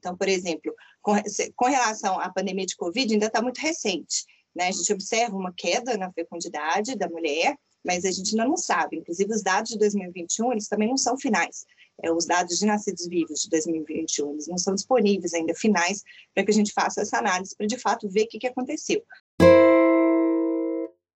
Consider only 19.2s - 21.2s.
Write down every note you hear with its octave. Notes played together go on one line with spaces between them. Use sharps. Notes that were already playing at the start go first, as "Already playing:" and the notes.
E4 A#4 C5